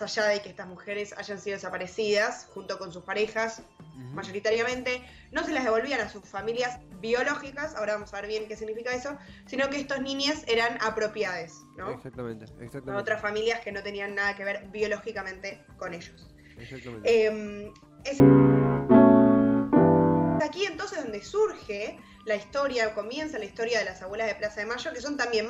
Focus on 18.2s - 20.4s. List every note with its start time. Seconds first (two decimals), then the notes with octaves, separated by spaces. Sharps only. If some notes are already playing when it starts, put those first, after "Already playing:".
Already playing: C#2 C#3 G3 B3
18.89 B2 A3 C#4
19.73 G2 E3 B3 D4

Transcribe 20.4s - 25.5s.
aquí entonces donde surge la historia, comienza la historia de las abuelas de Plaza de Mayo, que son también